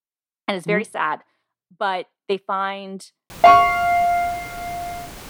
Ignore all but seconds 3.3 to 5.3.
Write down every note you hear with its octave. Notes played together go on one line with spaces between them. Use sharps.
F5 C#6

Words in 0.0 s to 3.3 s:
and it's very mm-hmm. sad. But they find